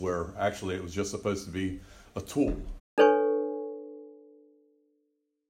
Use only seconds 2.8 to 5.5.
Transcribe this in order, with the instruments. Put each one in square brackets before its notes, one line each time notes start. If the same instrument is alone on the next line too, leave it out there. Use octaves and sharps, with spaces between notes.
[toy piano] D4 A4 B4 C#5 G#5 C#6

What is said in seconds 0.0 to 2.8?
where actually it was just supposed to be a tool